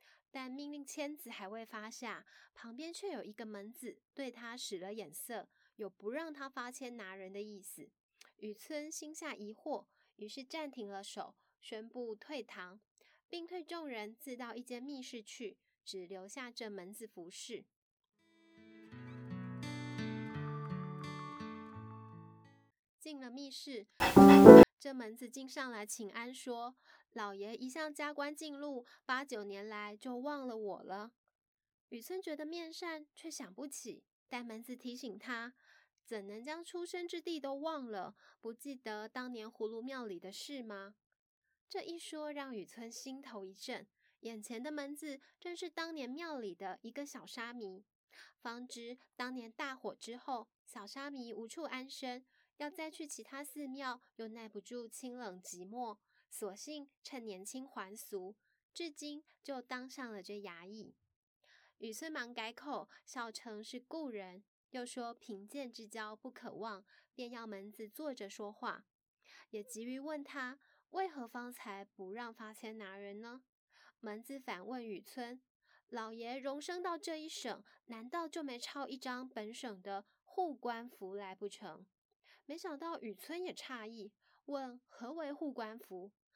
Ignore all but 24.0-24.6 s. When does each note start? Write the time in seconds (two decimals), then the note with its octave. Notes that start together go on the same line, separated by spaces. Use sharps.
24.16 G3 C#4 G4
24.44 E3 A3 C#4 F#4 B4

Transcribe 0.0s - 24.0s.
但命令签子还未发下，旁边却有一个门子对他使了眼色，有不让他发签拿人的意思。雨村心下疑惑，于是暂停了手，宣布退堂，并退众人自到一间密室去，只留下这门子服侍。进了密室，